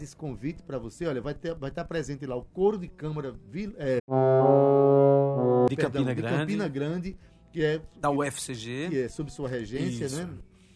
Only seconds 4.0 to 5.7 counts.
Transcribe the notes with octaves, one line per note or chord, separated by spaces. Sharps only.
C3
C#3
B2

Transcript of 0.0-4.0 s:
esse convite para você. Olha, vai, ter, vai estar presente lá o Coro de Câmara é,